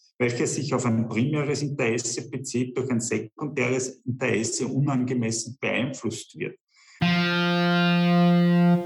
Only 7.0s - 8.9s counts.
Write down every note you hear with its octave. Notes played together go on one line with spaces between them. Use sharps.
F3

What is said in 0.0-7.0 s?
welches sich auf ein primäres Interesse bezieht, durch ein sekundäres Interesse unangemessen beeinflusst wird.